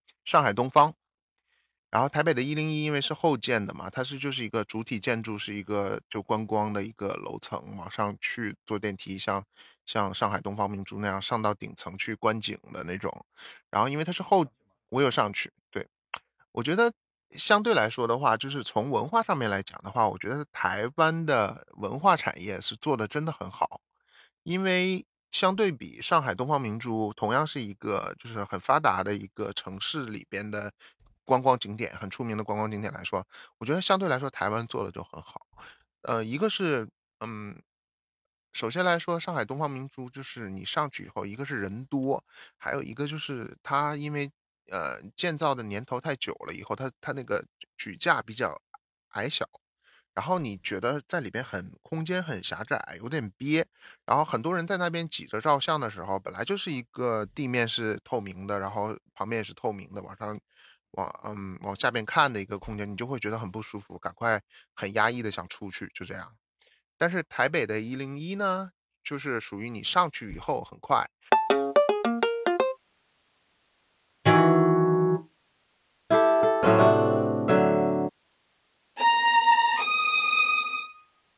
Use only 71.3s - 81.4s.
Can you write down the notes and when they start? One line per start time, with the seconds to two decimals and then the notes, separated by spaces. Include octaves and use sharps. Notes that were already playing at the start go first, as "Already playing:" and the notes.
71.32 A5
71.50 C#3
71.76 D5
71.89 G#4
72.05 A#3
72.23 A#4
72.46 F4
72.60 C5
74.25 D#3 E3 F#3
76.10 E4 G4 A4
76.43 A4
76.63 A2 F#3 C4 C#4
76.79 C3 D4 F#4
77.48 D3 F#3 E5
79.00 A#5
79.81 D#6